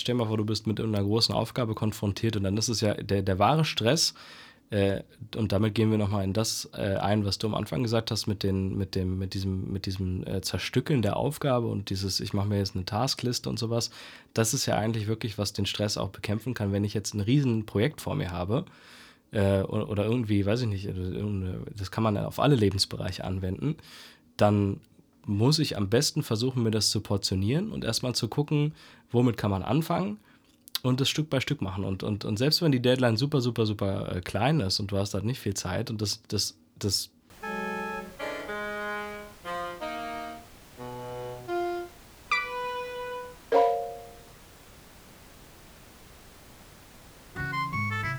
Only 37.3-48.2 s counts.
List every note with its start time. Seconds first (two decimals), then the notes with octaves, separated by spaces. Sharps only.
37.43 F#3 G#3 A4 G#5
38.19 D3 E3 G#3 C#4 D4
38.48 G#3
39.45 F3
39.81 A#3 D#4
40.78 B2
41.48 F4
42.31 B4 D6 B6 D7
43.52 A#4 C5 C#5 F5 A#5 B5
47.36 C#3 E3 F#4
47.52 C6
47.72 G#2 C#6
47.91 A4
48.03 C3 E4